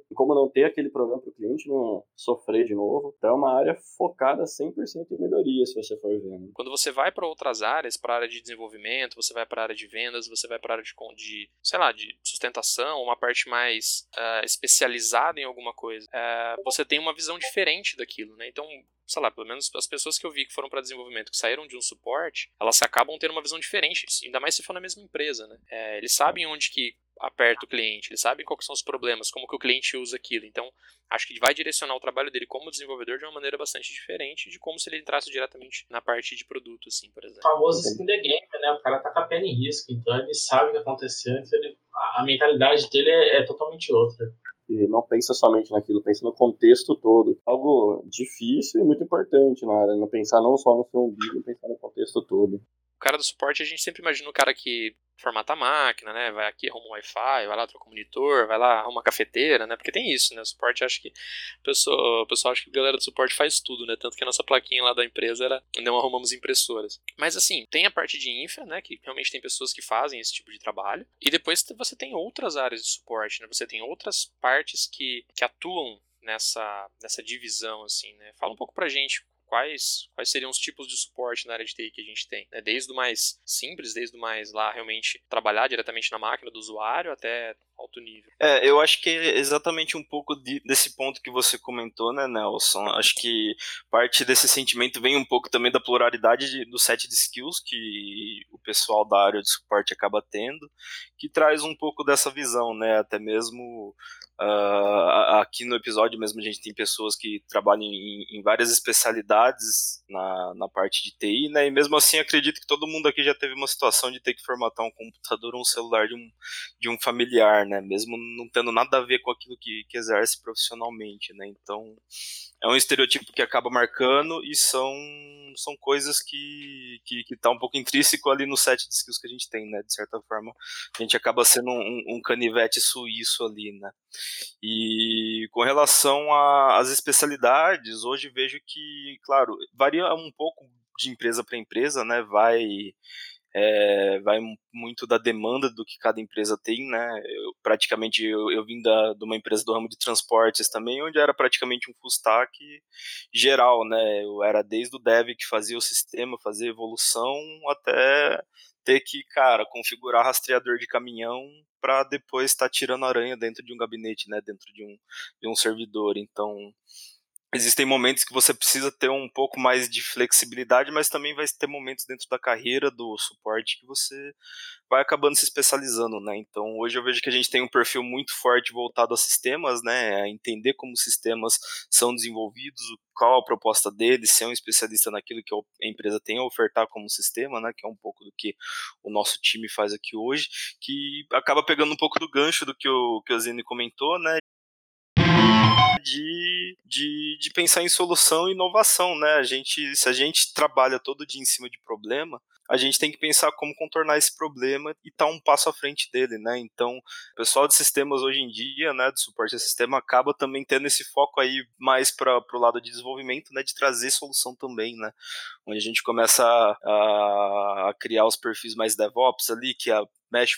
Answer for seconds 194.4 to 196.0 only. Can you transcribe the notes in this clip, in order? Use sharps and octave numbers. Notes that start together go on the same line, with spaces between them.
E3 F4
A2 B5
C6
F#5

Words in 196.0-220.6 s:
De, de, de pensar em solução e inovação, né? A gente, se a gente trabalha todo dia em cima de problema, a gente tem que pensar como contornar esse problema e estar tá um passo à frente dele, né? Então, o pessoal de sistemas hoje em dia, né, de suporte a sistema, acaba também tendo esse foco aí mais para o lado de desenvolvimento, né, de trazer solução também, né? Onde a gente começa a, a criar os perfis mais DevOps ali, que é mexe